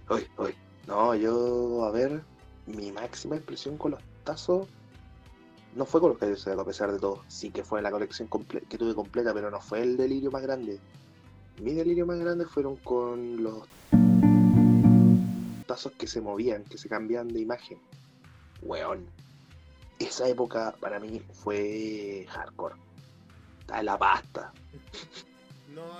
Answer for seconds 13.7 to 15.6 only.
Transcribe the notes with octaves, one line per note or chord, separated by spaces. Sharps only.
A#2 F#3 A#3 D4
A#2 F#3 A#3 D4
A#2 F#3 A#3 D4
A#2 F#3 A#3 D4